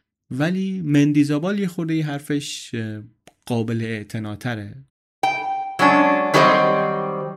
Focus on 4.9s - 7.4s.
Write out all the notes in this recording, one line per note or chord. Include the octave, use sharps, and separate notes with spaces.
G5
F#3 G#3 C#4 D4
D#3 F#3 G3 C4 C5 D#5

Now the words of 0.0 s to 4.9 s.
ولی مندیزابال یه خورده ی حرفش قابل اعتناتره.